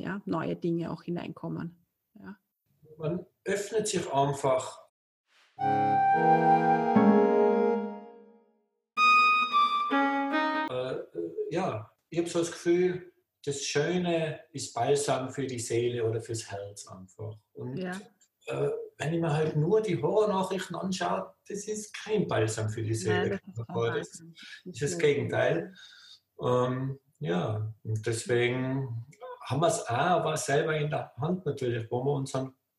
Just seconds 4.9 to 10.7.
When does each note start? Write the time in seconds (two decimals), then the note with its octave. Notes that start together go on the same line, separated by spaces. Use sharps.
5.59 G#2 C#3 F#5 G5
6.14 E3 A#3 G#4 A#4
6.95 G#3 A3 C#4
8.98 D#6
9.52 D6
9.91 C#4
10.31 D#4